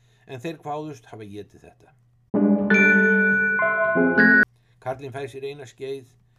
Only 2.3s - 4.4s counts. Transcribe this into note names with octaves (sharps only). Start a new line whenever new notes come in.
G3 G#3 D4
G3 A4 F#6 A6 D7
E5 C6
F3 C4 G#4
A3 F#6 G#6 A#6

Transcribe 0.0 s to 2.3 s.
en þeir kváðust hafa getið þetta.